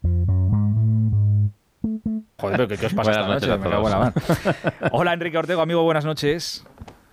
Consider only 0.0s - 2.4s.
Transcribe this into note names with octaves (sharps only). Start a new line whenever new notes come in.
F2 F3
F#2 F#3
G#2 G#3
A2 A3
G#2 G#3
A3
A3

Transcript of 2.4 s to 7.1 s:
Joder, pero ¿qué, qué os pasa Buenas esta noches noche? Me cago en la mano. Hola, Enrique Ortego, amigo, buenas noches.